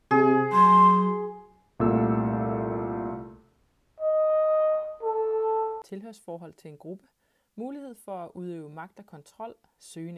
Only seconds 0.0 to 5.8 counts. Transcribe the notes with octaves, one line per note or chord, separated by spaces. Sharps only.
C3 G#4
F#3 C6
C2 A#2 A3 A4 E6
D#5
A4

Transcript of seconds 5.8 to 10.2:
tilhørsforhold til en gruppe, mulighed for at udøve magt og kontrol, søgen